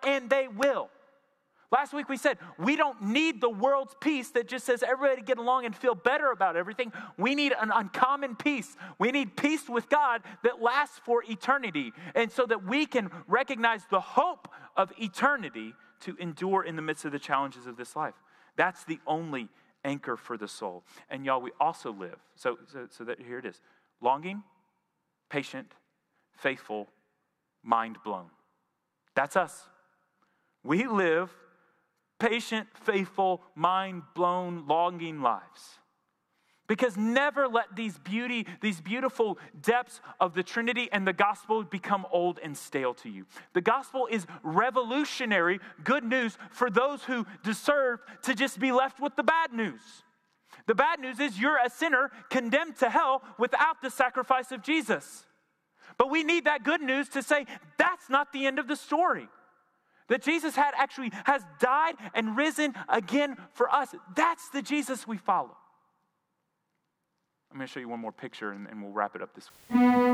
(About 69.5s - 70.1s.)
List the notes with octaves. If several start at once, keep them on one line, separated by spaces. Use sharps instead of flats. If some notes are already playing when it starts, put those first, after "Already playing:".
B3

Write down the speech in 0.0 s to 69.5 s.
and they will. Last week we said we don't need the world's peace that just says everybody get along and feel better about everything. We need an uncommon peace. We need peace with God that lasts for eternity. And so that we can recognize the hope of eternity to endure in the midst of the challenges of this life. That's the only anchor for the soul. And y'all, we also live. So, so, so that here it is longing, patient, faithful, mind blown. That's us. We live patient, faithful, mind blown, longing lives. Because never let these beauty, these beautiful depths of the Trinity and the gospel become old and stale to you. The gospel is revolutionary good news for those who deserve to just be left with the bad news. The bad news is you're a sinner condemned to hell without the sacrifice of Jesus. But we need that good news to say that's not the end of the story. That Jesus had actually has died and risen again for us. That's the Jesus we follow. I'm going to show you one more picture and, and we'll wrap it up this